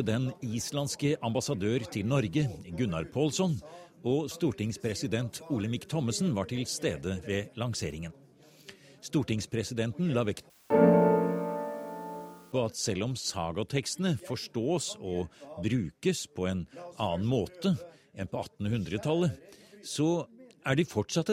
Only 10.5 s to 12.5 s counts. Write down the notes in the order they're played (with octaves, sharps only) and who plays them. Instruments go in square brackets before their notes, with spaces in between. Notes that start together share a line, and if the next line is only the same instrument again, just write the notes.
[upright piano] F3 A3 A#3 C#4 D4 A4